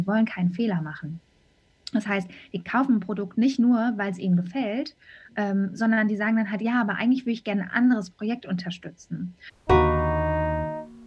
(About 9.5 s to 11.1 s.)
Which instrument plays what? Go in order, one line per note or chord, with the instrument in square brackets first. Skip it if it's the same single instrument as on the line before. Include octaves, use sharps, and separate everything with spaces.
[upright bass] D#2 D3 [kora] A#3 F#4 B4 [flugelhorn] D#4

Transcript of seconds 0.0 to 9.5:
Die wollen keinen Fehler machen. Das heißt, die kaufen ein Produkt nicht nur, weil es ihnen gefällt, ähm, sondern die sagen dann halt, ja, aber eigentlich würde ich gerne ein anderes Projekt unterstützen.